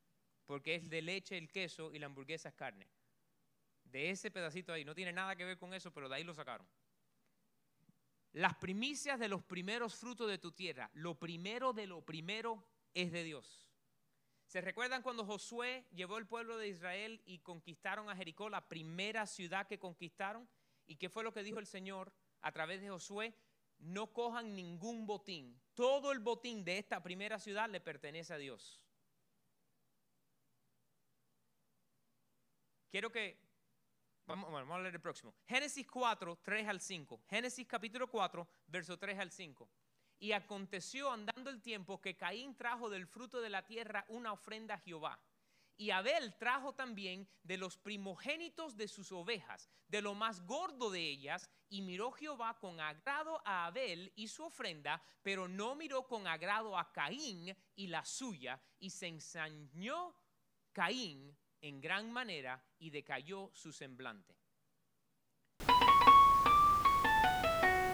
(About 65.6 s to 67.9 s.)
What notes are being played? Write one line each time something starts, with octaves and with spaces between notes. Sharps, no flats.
B5
B5
C#6
B5
C#6
D6
C#6
A5
F#5
E5
F#4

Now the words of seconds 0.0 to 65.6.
porque es de leche el queso y la hamburguesa es carne. De ese pedacito ahí, no tiene nada que ver con eso, pero de ahí lo sacaron. Las primicias de los primeros frutos de tu tierra, lo primero de lo primero es de Dios. ¿Se recuerdan cuando Josué llevó el pueblo de Israel y conquistaron a Jericó, la primera ciudad que conquistaron? ¿Y qué fue lo que dijo el Señor a través de Josué? no cojan ningún botín. Todo el botín de esta primera ciudad le pertenece a Dios. Quiero que, vamos, vamos a leer el próximo. Génesis 4, 3 al 5. Génesis capítulo 4, verso 3 al 5. Y aconteció andando el tiempo que Caín trajo del fruto de la tierra una ofrenda a Jehová. Y Abel trajo también de los primogénitos de sus ovejas, de lo más gordo de ellas, y miró Jehová con agrado a Abel y su ofrenda, pero no miró con agrado a Caín y la suya, y se ensañó Caín en gran manera y decayó su semblante.